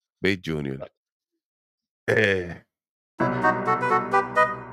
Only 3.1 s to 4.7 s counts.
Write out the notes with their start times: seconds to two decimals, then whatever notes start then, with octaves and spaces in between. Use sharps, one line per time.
3.20 C2 B2 F#3 E4
3.43 D#4 F#4
3.66 F#4 A4
3.82 B4
3.90 F#4 A4
4.12 G4 B4
4.36 B4 D#5